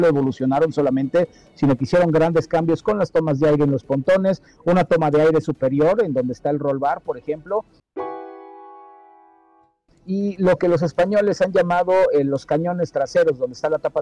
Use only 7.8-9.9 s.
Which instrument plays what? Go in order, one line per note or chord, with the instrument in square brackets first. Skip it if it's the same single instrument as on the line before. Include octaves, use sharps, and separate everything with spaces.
[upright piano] E4 G4 B4 F#5 G#5 C#6